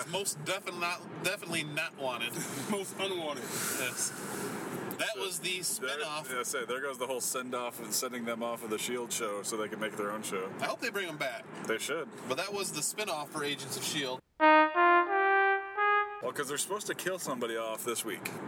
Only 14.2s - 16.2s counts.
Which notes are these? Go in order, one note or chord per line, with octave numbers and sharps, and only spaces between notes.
D#4
F4
G4
G#4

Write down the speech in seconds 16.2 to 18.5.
Well, because they're supposed to kill somebody off this week.